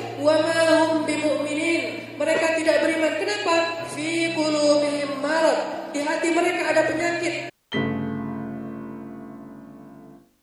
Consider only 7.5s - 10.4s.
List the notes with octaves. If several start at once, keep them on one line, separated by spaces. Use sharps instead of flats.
G1 C#3 A3 B6 G7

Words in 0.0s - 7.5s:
wa ma hum. Mereka tidak beriman. Kenapa? Fi qulubihim. Di hati mereka ada penyakit.